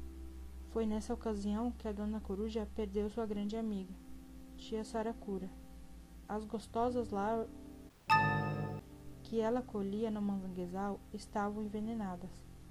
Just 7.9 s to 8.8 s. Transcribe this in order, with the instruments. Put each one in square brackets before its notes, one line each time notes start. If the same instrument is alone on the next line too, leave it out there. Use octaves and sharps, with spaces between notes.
[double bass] G#1 D3 [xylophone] A5 D#6 A6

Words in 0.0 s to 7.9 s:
Foi nessa ocasião que a dona Coruja perdeu sua grande amiga tia Saracura. As gostosas lá